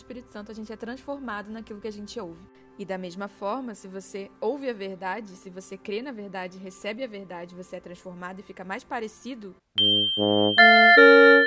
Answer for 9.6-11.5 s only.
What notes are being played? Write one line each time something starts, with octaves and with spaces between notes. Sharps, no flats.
G#2 G7
G#2
A3 F5 A6
C#4 A#4